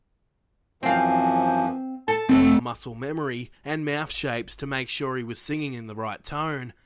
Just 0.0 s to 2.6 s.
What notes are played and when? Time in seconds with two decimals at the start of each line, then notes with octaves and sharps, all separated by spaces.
0.83 F#2 E3 F3 C4 F5
2.08 A4 A5
2.29 F1 F#2 A3 C4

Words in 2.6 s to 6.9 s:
muscle memory and mouth shapes to make sure he was singing in the right tone